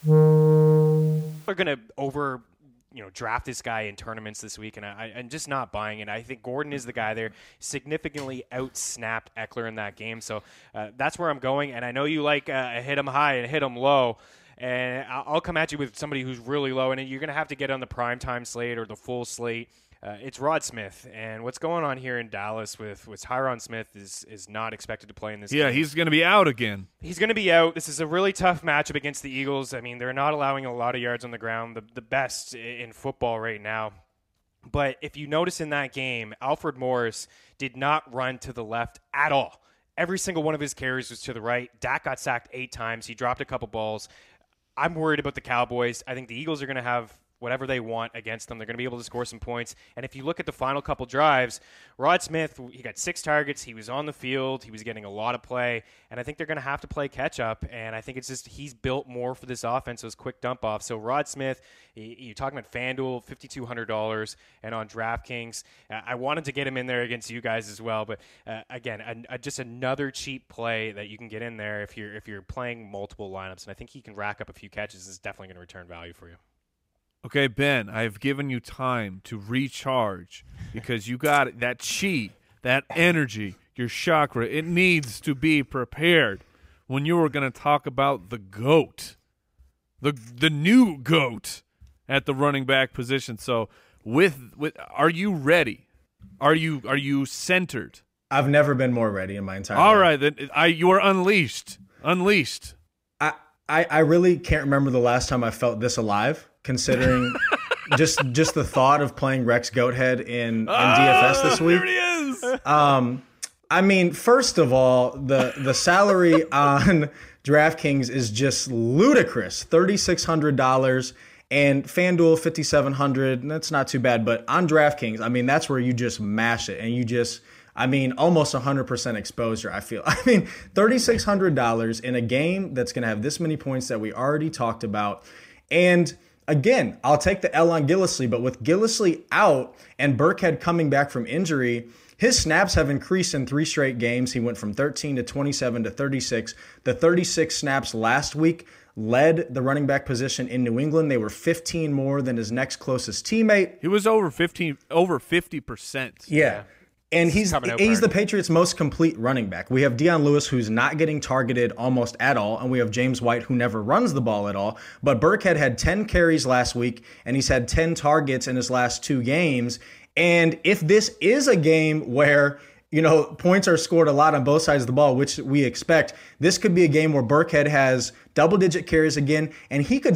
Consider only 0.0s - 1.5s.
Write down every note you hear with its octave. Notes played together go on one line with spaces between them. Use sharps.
D#3